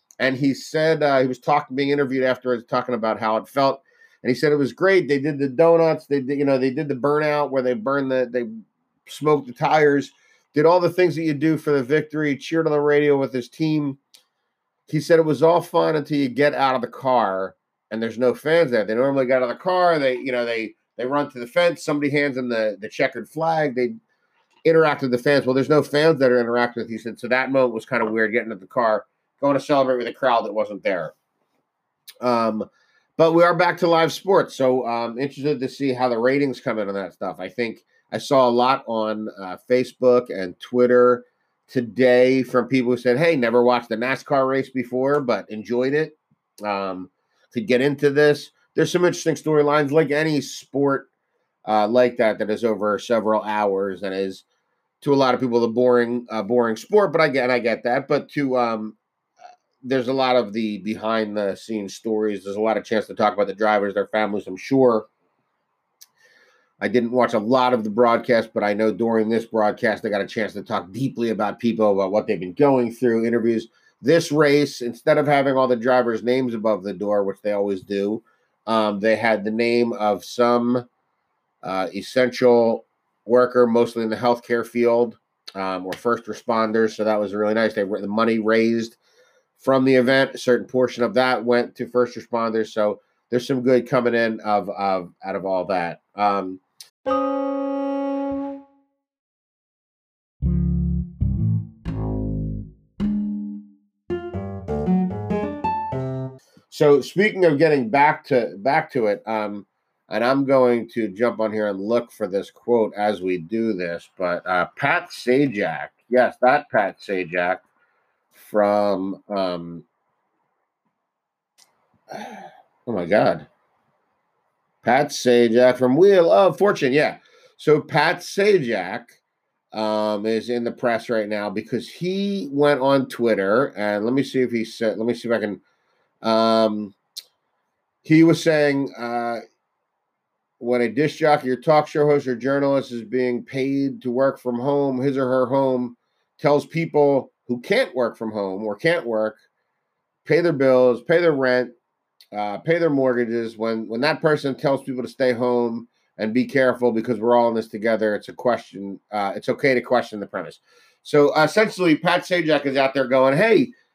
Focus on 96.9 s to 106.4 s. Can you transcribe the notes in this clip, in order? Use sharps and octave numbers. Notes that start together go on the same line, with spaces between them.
C#4 C5 D#6
C#2 F3
C2 G2 D#3
A2 E3
G#1 D#3
G#3 D4
F4
G2
D2
F#3
G#2
G#3
D4
A5
C3